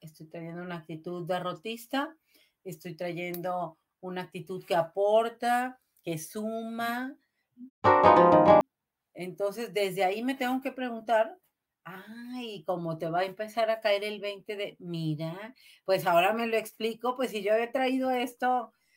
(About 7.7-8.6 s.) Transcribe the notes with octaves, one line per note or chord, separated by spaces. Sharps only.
C4 D4 F#4 A#4
G#3 B3 D#4 F4
F3 F4
D#3
G3 G#3 D4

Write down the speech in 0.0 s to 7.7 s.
¿Estoy trayendo una actitud derrotista? ¿Estoy trayendo una actitud que aporta, que suma?